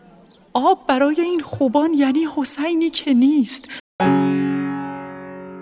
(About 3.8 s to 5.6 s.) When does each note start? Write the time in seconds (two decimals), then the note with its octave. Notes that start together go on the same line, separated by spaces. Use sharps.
4.00 C#3 F#3 G#5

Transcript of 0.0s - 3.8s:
آب برای این خوبان یعنی حسینی که نیست.